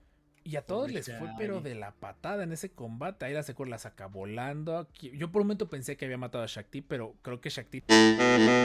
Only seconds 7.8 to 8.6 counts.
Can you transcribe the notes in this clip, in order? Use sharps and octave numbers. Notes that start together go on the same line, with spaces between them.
A2
B2
A2
B2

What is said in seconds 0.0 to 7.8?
Y a todos Pobre les fue, pero de la patada en ese combate. Ahí la Secura la saca volando. Aquí- Yo por un momento pensé que había matado a Shakti, pero creo que Shakti